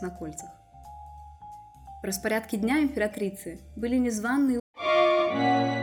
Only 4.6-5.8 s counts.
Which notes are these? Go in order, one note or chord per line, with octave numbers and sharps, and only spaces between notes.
F4 D#5 F5 C#6 D6
A#2 C#4 F#5 B6